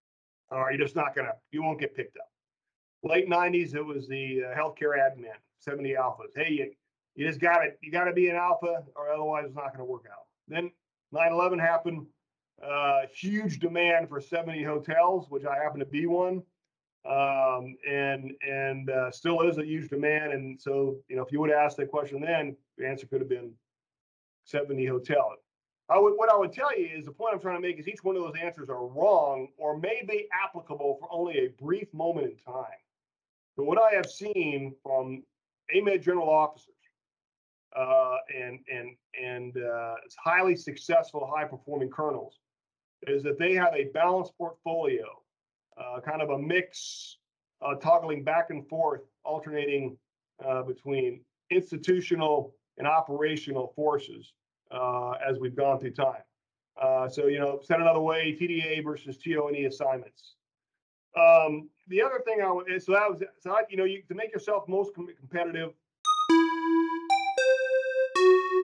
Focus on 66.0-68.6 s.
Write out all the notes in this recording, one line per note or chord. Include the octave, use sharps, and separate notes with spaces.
D#6
E4
G5
C5
F#4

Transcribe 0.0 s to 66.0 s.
or you're just not gonna, you won't get picked up. Late 90s, it was the uh, healthcare admin, 70 alphas. Hey, you, you just got it. you got to be an alpha, or otherwise it's not going to work out. Then 9/11 happened. Uh, huge demand for 70 hotels, which I happen to be one um, and and uh, still is a huge demand. And so, you know, if you would asked that question then, the answer could have been 70 hotel. I would, what I would tell you is the point I'm trying to make is each one of those answers are wrong or may be applicable for only a brief moment in time. But what I have seen from AMEDD general officers uh, and and and uh, highly successful, high performing colonels is that they have a balanced portfolio uh, kind of a mix, uh, toggling back and forth, alternating uh, between institutional and operational forces uh, as we've gone through time. Uh, so, you know, said another way, TDA versus TO&E assignments. Um, the other thing I would, so that was, so I, you know, you, to make yourself most com- competitive